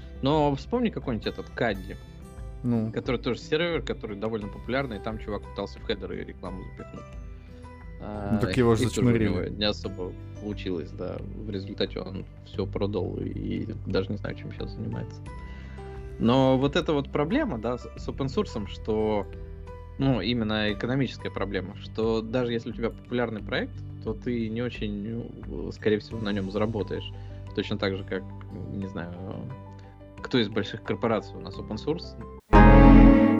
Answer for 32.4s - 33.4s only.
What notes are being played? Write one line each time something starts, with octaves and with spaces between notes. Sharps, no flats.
F1 G#2 A3 A#3 C#4 D#4 G#4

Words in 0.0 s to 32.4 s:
Но вспомни какой-нибудь этот Кадди. Ну. Который тоже сервер, который довольно популярный, и там чувак пытался в хедеры рекламу запихнуть. Ну, так его же зачмырили. Не особо получилось, да. В результате он все продал и даже не знаю, чем сейчас занимается. Но вот эта вот проблема, да, с open source, что ну, именно экономическая проблема, что даже если у тебя популярный проект, то ты не очень, ну, скорее всего, на нем заработаешь. Точно так же, как, не знаю, кто из больших корпораций у нас open source,